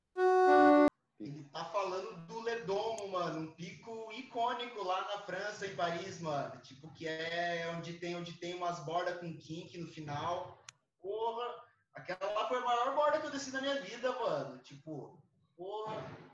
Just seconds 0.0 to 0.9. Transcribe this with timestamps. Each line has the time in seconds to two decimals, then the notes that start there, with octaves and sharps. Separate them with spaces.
0.17 F#4
0.47 D4